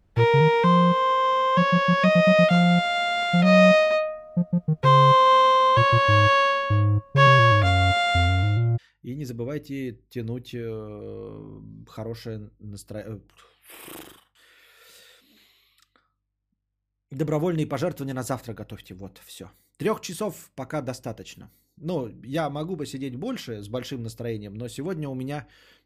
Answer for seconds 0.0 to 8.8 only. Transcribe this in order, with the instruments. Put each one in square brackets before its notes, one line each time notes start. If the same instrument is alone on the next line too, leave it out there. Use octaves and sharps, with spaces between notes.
[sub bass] A#2 [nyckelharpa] A#4
[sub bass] C#3
D#3
[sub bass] F3 [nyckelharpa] C5
[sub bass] F3 [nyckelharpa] C#5
[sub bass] F3
F3
[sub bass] F#3 [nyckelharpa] D#5
[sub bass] F3
F#3
F3
[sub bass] F3 [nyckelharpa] F5
[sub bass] F3
[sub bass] F#3 [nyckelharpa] D#5
[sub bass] F3
F3
D#3
[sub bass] C#3 [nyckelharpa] C5
[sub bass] A#2 [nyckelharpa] C#5
[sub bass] A#2
G#2
G#2
[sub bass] C#3 [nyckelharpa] C#5
[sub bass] C3
A#2
G#2
[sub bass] F#2 [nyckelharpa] F5
[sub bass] F2
F#2
G#2
A#2